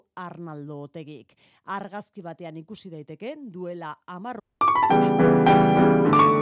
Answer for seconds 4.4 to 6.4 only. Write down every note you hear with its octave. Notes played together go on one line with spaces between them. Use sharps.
D6
C#6
B5
A5
C#3 E3 G3 B3 G5
C#3 E3 G3 B3
C#3 E3 G3 B3 G5
C#3 E3 G3 B3
D3 A3
D6
C#6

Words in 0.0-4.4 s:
Arnaldo Otegik. Argazki batean ikusi daiteke duela amar